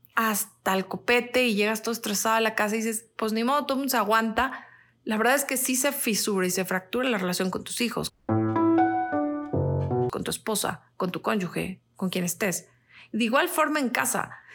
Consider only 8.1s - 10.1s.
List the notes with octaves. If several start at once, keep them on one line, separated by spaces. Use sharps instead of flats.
A2
E4
F#5
D4
F#1
B2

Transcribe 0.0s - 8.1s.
hasta el copete y llegas todo estresado a la casa y dices, pues ni modo, todo mundo se aguanta la verdad es que sí se fisura y se fractura la relación con tus hijos,